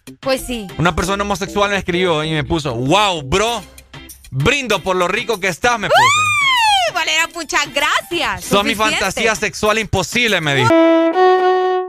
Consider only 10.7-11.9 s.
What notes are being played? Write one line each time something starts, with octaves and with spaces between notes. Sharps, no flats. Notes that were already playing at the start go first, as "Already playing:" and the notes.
Already playing: E4
F#4
F#4